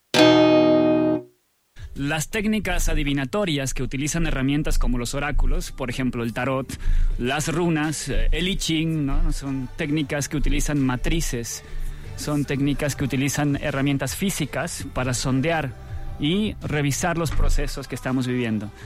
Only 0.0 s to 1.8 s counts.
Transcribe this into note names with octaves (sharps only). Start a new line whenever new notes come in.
E2 B2 D#4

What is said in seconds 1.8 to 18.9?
Las técnicas adivinatorias que utilizan herramientas como los oráculos, por ejemplo el tarot, las runas, eh, el I Ching, ¿no? son técnicas que utilizan matrices, son técnicas que utilizan herramientas físicas para sondear y revisar los procesos que estamos viviendo.